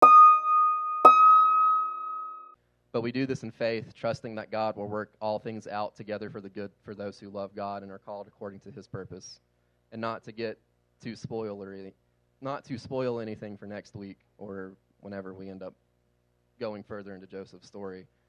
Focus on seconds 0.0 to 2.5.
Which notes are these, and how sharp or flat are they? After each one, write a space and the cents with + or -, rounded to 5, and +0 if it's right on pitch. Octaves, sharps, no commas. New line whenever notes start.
D#6 -10
D#6 +35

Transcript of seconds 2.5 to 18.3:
But we do this in faith, trusting that God will work all things out together for the good for those who love God and are called according to his purpose. And not to get too spoilery, not to spoil anything for next week or whenever we end up going further into Joseph's story